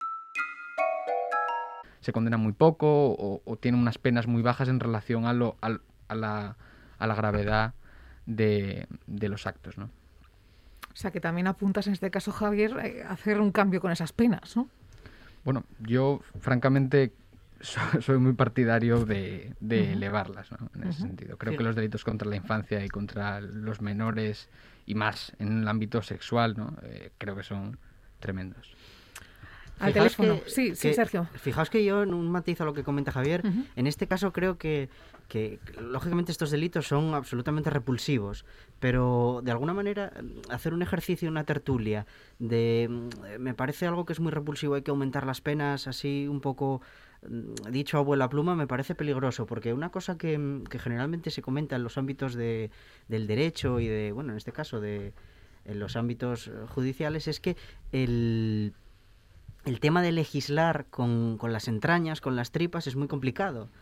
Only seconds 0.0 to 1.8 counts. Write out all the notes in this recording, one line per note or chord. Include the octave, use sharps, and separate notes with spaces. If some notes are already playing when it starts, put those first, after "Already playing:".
E6
D#6 F6 B6 C7 D#7
D#5 E5 F#5 C#6 C#7 D#7
B4 D5 F5 G5
G#5 E6 G#6
A#5